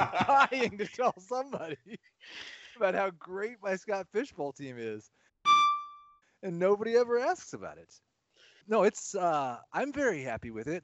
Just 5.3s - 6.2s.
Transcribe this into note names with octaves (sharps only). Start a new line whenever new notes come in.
D6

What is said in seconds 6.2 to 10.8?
and nobody ever asks about it. No, it's uh, I'm very happy with it.